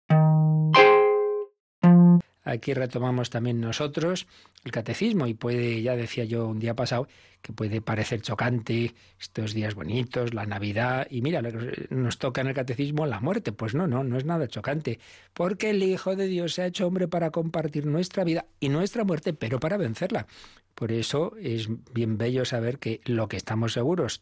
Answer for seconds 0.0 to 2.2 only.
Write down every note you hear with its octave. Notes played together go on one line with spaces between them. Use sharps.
D#3
G#4 C5 G5 C6
F3